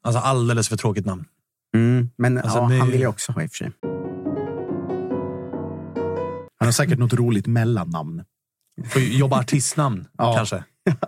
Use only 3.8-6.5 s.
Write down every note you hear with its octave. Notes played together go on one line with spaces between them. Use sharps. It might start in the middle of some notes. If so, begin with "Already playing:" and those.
G#1 F#2 C#3 F#3 A#4
F#4
G#1 F#2 C#3 F#3 D#4
G#4
A#4
F#4
G#1 F#2 C#3 F#3 F4
F#4
G#1 F#2 C#3 F#3 B4
F#1 F#2 D#3
F#1 F#2 D#3 A#4
B4